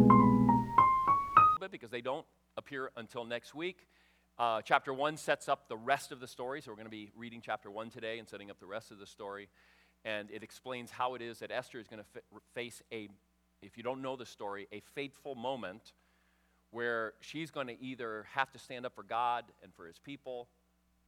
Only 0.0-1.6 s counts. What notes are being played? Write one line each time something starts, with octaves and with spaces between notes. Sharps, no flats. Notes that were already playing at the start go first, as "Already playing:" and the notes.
Already playing: C2 B2 G#3 B3
C6
B5
A#5
C6
C#6
D#6